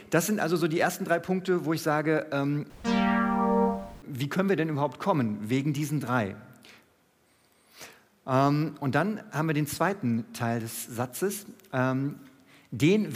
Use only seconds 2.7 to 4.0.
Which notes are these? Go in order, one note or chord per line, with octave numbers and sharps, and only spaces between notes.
G3 A#3